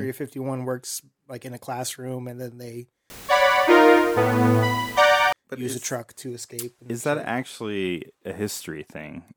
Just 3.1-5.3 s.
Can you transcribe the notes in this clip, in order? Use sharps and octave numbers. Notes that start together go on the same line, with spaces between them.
C#5 D5 F#5 B5
D#4 F4 A#4
A2 B3
B5
D5 F#5 A#5 D6 G6